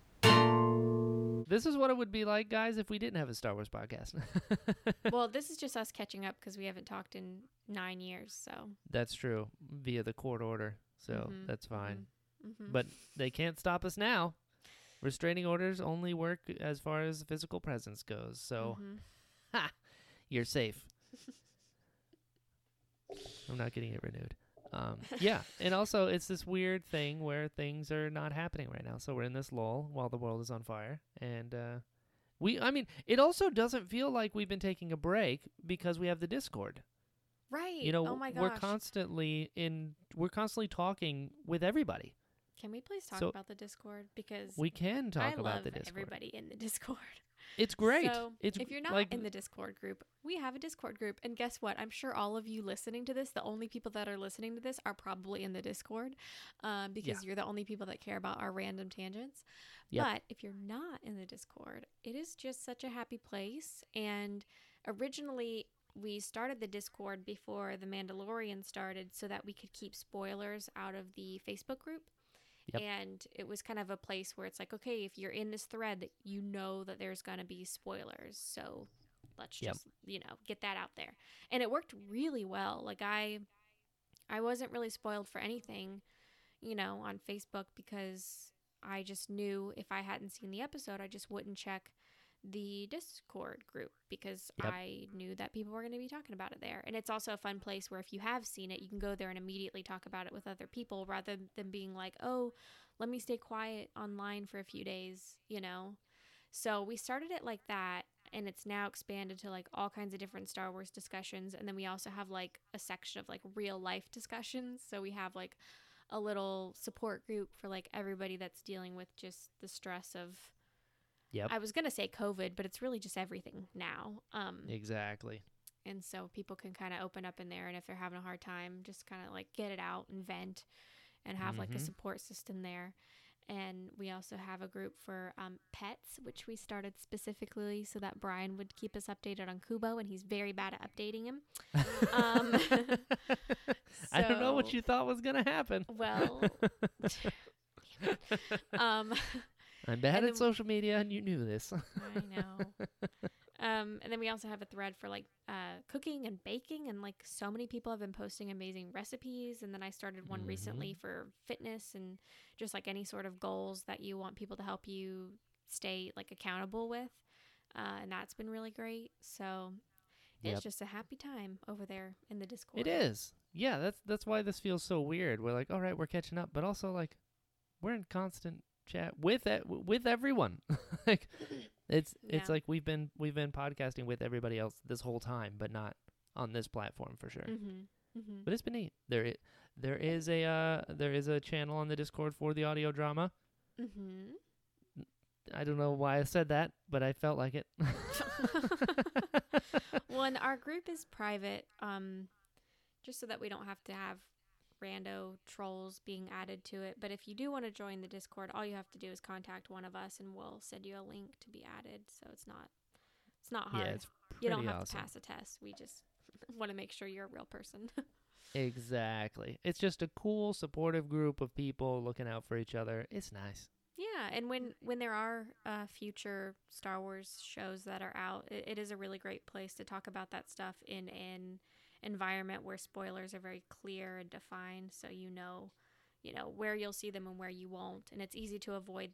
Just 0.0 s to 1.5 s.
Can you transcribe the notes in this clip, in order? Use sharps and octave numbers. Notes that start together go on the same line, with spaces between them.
A#2 A3 A#5 C6